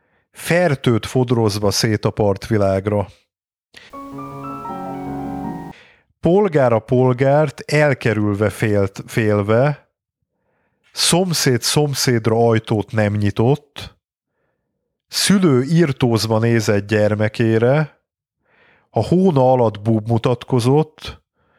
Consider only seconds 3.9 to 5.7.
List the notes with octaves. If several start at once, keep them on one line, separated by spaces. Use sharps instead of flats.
C#4 C#6
C#3
D6
C#3
E6
C#4
A#5
F#3 G5
C#3 E5
F#5
C#2
G5
F#3
E3 A#5